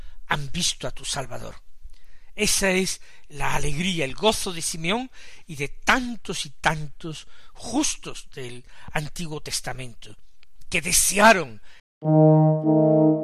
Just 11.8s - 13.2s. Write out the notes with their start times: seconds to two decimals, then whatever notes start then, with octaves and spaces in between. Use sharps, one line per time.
12.04 D#3
12.64 D#3 A3 D#4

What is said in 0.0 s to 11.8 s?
han visto a tu Salvador. Esa es la alegría, el gozo de Simeón y de tantos y tantos justos del Antiguo Testamento, que desearon